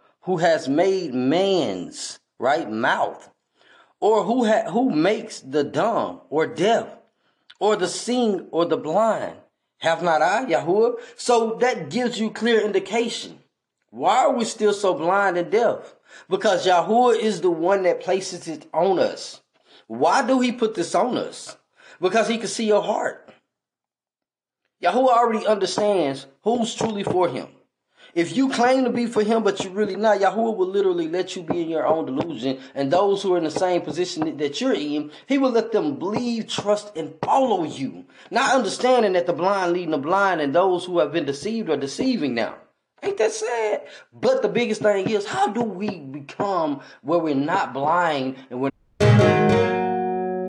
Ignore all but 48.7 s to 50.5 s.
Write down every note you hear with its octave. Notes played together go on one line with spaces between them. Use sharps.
A#2 C#3 G#3
D#3 F#3 G#3
F#3 A#3